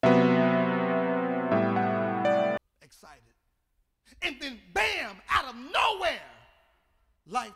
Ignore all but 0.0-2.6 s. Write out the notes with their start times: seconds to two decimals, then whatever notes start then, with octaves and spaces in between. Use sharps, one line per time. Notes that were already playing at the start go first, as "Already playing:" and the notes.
0.03 C3 F#3 B3 E5
1.51 A2 G3 B3 E5
1.76 F#5
2.25 D5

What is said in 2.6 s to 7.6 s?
excited. And then, bam, out of nowhere, life